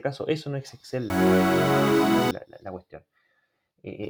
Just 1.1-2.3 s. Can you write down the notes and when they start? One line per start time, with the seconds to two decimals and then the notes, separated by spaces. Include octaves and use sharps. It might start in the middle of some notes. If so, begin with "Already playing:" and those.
Already playing: F#2 F#3 C#4 E4 F#5
1.42 C#3 G#3 E4 F#5
1.93 B2 B3 E4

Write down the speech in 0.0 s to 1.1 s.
acaso eso no es Excel